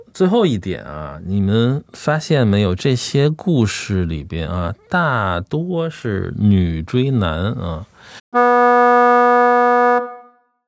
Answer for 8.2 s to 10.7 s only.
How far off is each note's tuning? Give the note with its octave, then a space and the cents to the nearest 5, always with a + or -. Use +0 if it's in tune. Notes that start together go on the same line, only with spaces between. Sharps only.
B3 -25